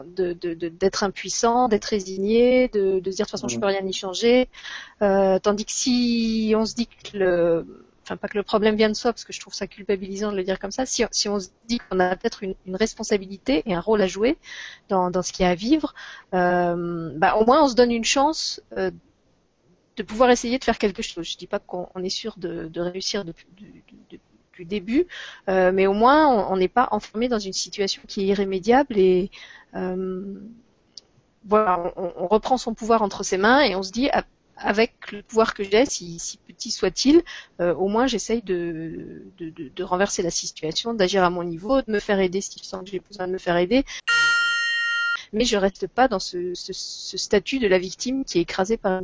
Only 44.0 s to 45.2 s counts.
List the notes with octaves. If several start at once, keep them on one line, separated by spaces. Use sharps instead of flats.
F6 A#6 F7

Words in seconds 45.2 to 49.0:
mais je reste pas dans ce, statut de la victime qui est écrasée par une